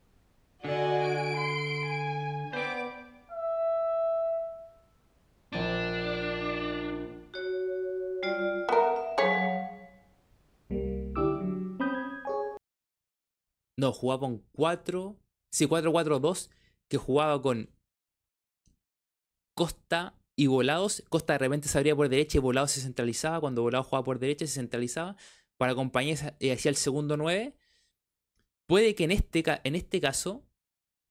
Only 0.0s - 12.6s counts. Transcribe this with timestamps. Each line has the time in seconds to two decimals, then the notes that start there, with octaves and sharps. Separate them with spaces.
0.64 D3 F#4 D5 D#5 F#5 G#5
1.03 D7
1.37 C6
1.86 G#5
2.53 B3 C5 D5 G5 D6
3.31 E5
5.52 A#1 D4 A6 D#7
7.34 F#4 C#5
8.23 G3 F4 D5
8.69 B3 A#4 E5
8.96 E5
9.18 F#3 G#4 C#5 F5
10.70 C2 G3 A#3
11.16 D3 D4 E4 G4 D6 E6
11.40 F#3
11.80 C4 C#4 B5 D#6 G6
11.95 G#6
12.25 G#4 C#5 G#5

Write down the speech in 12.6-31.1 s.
No, jugaba con 4. Sí, 4-4-2. Que jugaba con Costa y Volados. Costa de repente se abría por derecha y Volados se centralizaba. Cuando Volados jugaba por derecha se centralizaba. Para acompañar hacia el segundo 9. Puede que en este, en este caso.